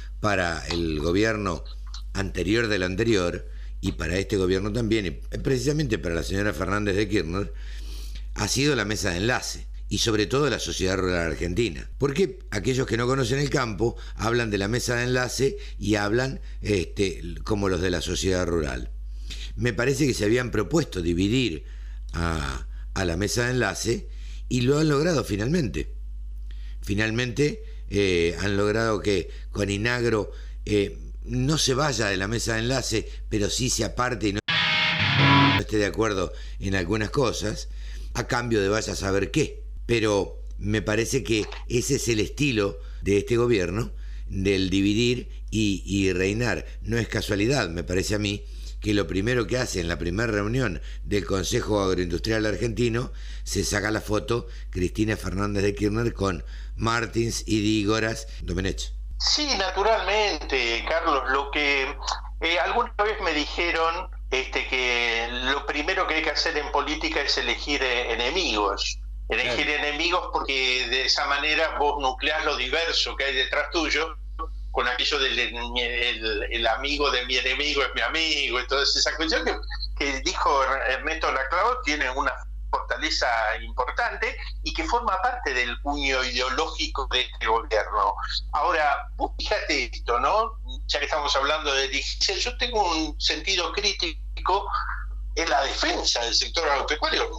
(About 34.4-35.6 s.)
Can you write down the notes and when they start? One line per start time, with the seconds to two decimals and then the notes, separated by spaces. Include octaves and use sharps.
34.49 E3 D#4
35.00 G#2 C#3
35.19 G2 C#3 E4